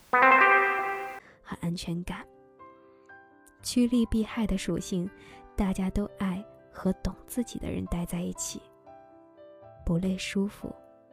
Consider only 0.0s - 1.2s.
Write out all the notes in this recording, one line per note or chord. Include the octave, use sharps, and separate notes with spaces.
B3
C4
C5
G4